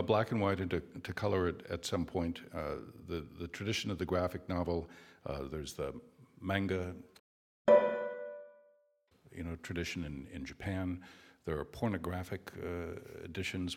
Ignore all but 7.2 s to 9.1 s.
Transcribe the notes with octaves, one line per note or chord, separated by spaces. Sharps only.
B4 D5